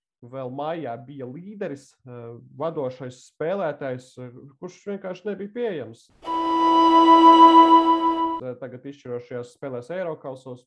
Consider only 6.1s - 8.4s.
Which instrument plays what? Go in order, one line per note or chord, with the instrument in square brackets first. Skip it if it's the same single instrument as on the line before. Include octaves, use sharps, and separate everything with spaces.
[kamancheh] E4 B5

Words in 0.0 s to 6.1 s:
vēl maijā bija līderis, eh, vadošais spēlētājs, eh, kurš vienkārši nebija pieejams.